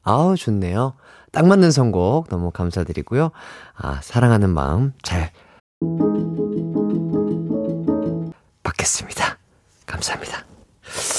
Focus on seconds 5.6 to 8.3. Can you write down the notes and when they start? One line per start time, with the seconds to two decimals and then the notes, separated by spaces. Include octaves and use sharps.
5.82 E3
6.00 G#3 D#4 G#4
6.18 E3
6.37 G#3 D#4 G#4
6.56 E3
6.74 G#3 D#4 G#4
6.93 E3
7.12 G#3 D#4 G#4
7.31 E3
7.49 A3 D#4 A4 C#5
7.67 E3
7.87 A3 D#4 A4 C#5
8.06 E3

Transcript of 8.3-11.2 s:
받겠습니다. 감사합니다.